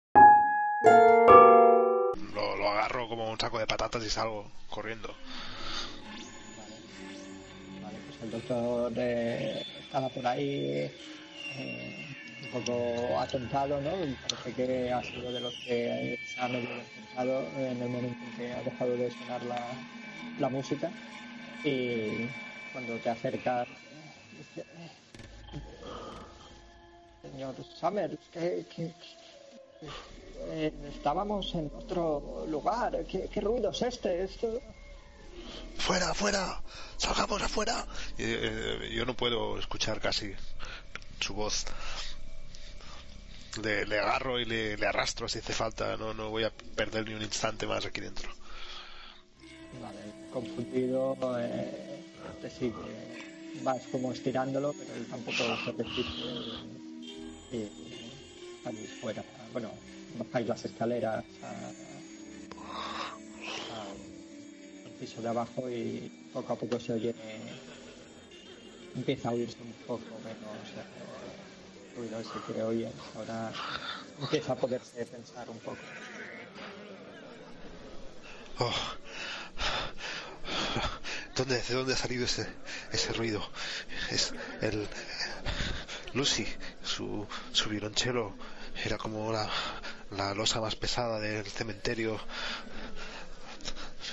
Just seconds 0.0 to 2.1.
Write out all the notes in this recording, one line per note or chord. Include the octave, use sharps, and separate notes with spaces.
G#5
A#3 A4 F5
F#4 G4 B4 D6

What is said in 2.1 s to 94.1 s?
lo, lo agarro como un saco de patatas y salgo corriendo. Vale, pues el doctor eh, estaba por ahí eh, un poco atontado, ¿no? Y parece que ha sido de los que se ha medio despertado en el momento en que ha dejado de sonar la, la música. Y cuando te acercas, señor Summers, que- que- eh, estábamos en otro lugar. ¿Qué, qué ruido es este? Esto... fuera, fuera, salgamos afuera. Eh, yo no puedo escuchar casi su voz. Le, le agarro y le, le arrastro si hace falta. No, no voy a perder ni un instante más aquí dentro. Vale, confundido, eh, te sigue. Vas como estirándolo, pero él tampoco se. Y salís fuera. Bueno, bajáis las escaleras al piso de abajo y poco a poco se oye. Empieza a oírse un poco menos eh, ruido ese que oyes. Ahora empieza a poderse pensar un poco. Oh. ¿Dónde, ¿De dónde ha salido ese, ese ruido? Es el... Lucy, su, su violonchelo era como la, la losa más pesada del cementerio.